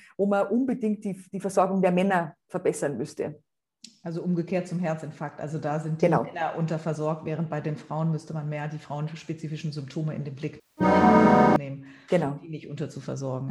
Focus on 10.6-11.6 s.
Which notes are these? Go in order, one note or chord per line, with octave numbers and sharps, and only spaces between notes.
F2 D3 F#3 G3 B3 D#4
A3
G#3